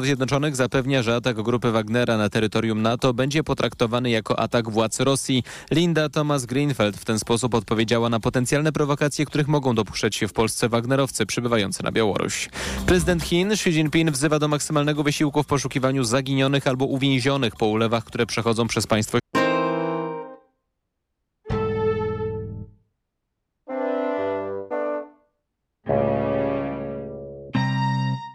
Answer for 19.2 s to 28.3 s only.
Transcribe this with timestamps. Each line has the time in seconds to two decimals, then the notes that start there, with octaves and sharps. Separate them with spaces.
19.35 E3 C4 D#4 A#4 C5
21.50 E1 G#2 G3 A4
23.69 C4 D4 B4 E5
24.18 G2
24.71 A3 B3 D4
25.89 C#2 A2 C#3 G3
27.55 C3 G3 C4 A#5